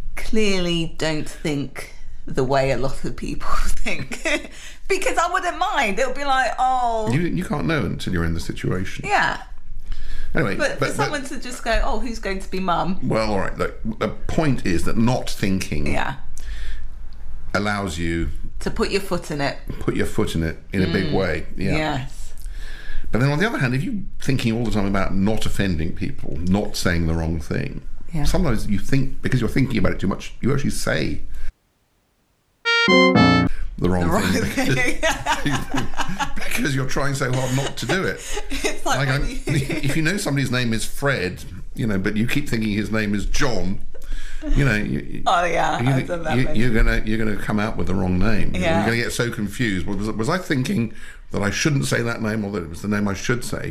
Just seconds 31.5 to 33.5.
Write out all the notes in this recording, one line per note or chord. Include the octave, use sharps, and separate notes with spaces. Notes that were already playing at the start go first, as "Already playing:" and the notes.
A#4
F#3 C4 C6
A#1 F2 A4